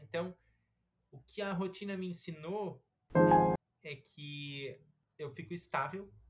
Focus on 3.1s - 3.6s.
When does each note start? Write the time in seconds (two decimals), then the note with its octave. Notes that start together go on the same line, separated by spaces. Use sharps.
3.15 G#1 G#2 F3 G#3 C5
3.31 G#5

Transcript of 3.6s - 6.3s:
é que eu fico estável,